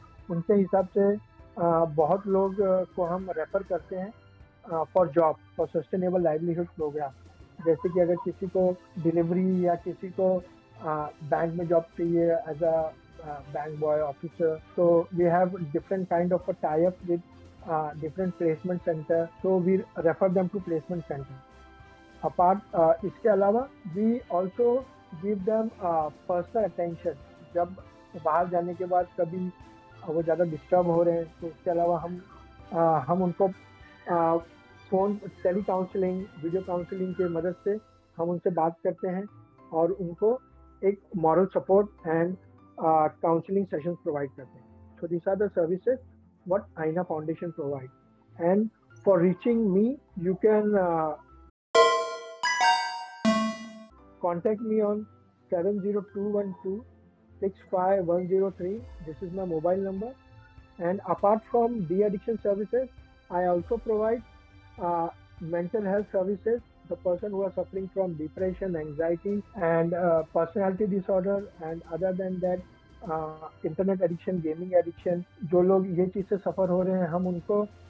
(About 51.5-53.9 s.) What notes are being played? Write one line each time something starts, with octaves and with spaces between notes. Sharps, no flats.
A#4 E5 C6
B5 G#6 B6
F#5 A#5 G6
A3